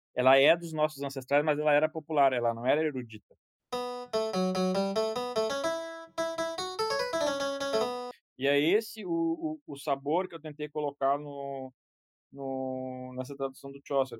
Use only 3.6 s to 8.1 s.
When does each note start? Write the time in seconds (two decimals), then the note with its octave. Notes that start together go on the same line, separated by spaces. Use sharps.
3.73 B3
4.14 A3
4.34 F#3
4.55 F#3
4.75 G3
4.96 A3
5.16 B3
5.36 A3
5.50 C#4
5.64 E4
6.18 E4
6.38 E4
6.58 F#4
6.79 A4
6.90 C#5
6.99 B4
7.13 E4
7.21 D4
7.27 C#4
7.40 C#4
7.61 C#4
7.73 A3
7.81 B3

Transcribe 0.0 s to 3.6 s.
Ela é dos nossos ancestrais, mas ela era popular, ela não era erudita.